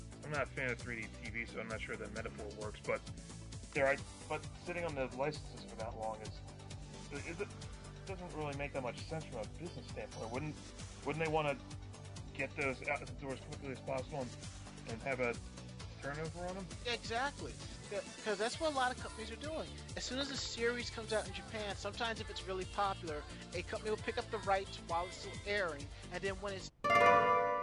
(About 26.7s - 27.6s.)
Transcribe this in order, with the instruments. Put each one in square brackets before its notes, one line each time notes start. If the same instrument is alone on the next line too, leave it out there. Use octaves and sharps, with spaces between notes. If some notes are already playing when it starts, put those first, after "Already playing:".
[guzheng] D5
F5
D5
B4
D5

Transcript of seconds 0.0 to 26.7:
I'm not a fan of 3D TV, so I'm not sure that metaphor works. But there, I, but sitting on the licenses for that long is, is it doesn't really make that much sense from a business standpoint. Wouldn't wouldn't they want to get those out the door as quickly as possible and, and have a turnover on them? Exactly. Because that's what a lot of companies are doing. As soon as a series comes out in Japan, sometimes if it's really popular, a company will pick up the rights while it's still airing, and then when it's